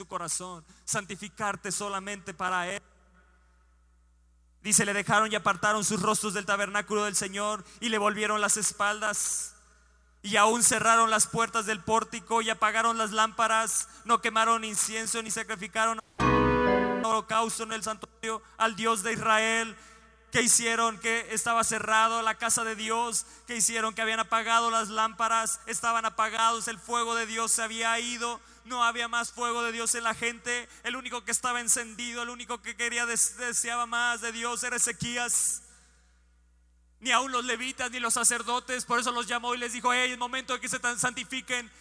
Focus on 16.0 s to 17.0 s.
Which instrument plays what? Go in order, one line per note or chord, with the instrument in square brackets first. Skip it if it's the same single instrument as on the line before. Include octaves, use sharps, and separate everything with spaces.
[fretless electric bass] C2 D#3 [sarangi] B3 [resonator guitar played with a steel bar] D#4 F4 G#4 [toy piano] C#6 D6
[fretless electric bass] G3 [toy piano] D5 F#5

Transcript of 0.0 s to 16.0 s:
corazón, santificarte solamente para Él. Dice, le dejaron y apartaron sus rostros del tabernáculo del Señor y le volvieron las espaldas. Y aún cerraron las puertas del pórtico y apagaron las lámparas, no quemaron incienso ni sacrificaron